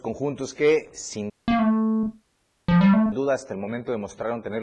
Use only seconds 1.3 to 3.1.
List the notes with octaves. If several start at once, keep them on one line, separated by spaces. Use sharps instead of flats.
A#3
A3
F3
G3
A3